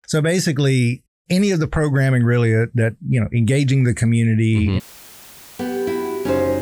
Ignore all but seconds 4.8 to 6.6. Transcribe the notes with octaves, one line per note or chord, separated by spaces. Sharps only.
B3 G4
E4 F#4
F#1 C#4 D#4 C5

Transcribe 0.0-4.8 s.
So basically, any of the programming really uh, that, you know, engaging the community, Mhm.